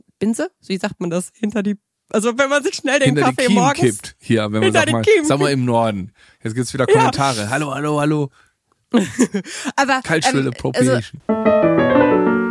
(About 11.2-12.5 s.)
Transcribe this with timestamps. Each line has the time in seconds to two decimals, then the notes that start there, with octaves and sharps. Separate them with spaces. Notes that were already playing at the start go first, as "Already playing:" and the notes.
11.29 A3
11.45 A3 D#5
11.62 E3 D5
11.78 B2 C#5
11.90 C5
11.95 D4
12.01 B4
12.11 F#3 A4
12.26 A#3